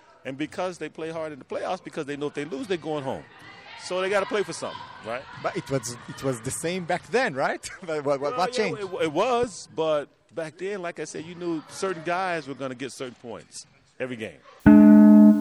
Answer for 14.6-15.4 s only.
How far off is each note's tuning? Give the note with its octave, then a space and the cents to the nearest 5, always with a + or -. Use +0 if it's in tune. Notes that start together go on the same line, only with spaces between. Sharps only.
G#3 +35 D4 +0